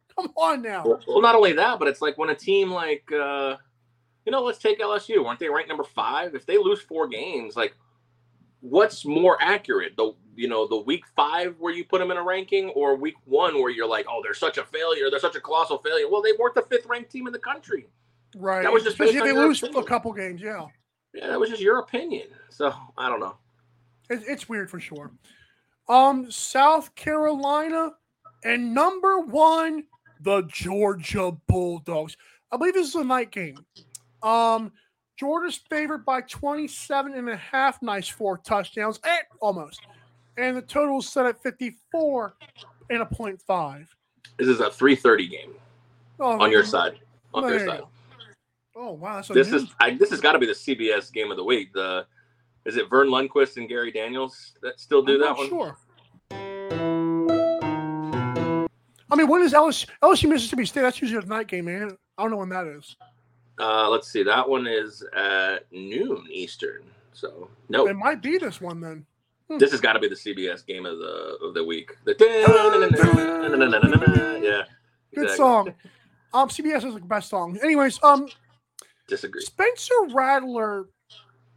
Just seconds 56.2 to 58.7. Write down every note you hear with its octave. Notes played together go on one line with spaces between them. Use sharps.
G3
E3
E5
D#3
B2
E3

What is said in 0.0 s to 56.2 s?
Come on now. Well, not only that, but it's like when a team like, uh, you know, let's take LSU. Weren't they ranked number five? If they lose four games, like, what's more accurate? The you know the week five where you put them in a ranking, or week one where you're like, oh, they're such a failure, they're such a colossal failure. Well, they weren't the fifth ranked team in the country. Right. That was just Especially if they lose a couple games. Yeah. Yeah, that was just your opinion. So I don't know. It, it's weird for sure. Um, South Carolina and number one, the Georgia Bulldogs. I believe this is a night game. Um, Georgia's favored by 27 and a half. Nice four touchdowns. Eh, almost. And the total is set at 54 and a point five. This is a three thirty game Oh, on your side. On your you side. Oh wow, This news- is I, this has got to be the CBS game of the week. The is it Verne Lundquist and Gary Daniels that still do I'm that not one? Sure.